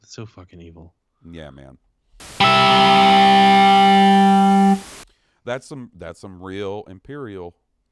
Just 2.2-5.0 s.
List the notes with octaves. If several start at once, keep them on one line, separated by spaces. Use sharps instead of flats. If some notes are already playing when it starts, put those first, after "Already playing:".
G3 E5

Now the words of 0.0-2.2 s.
It's so fucking evil. Yeah, man.